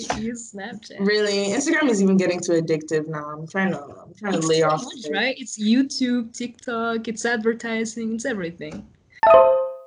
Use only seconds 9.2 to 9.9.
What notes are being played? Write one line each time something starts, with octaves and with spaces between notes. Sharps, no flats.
C5 E5 A5 D#6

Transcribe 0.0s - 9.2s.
use Snapchat? Really, Instagram is even getting too addictive now. I'm trying to, I'm trying it's to lay off. Much, right? It's YouTube, TikTok, it's advertising, it's everything.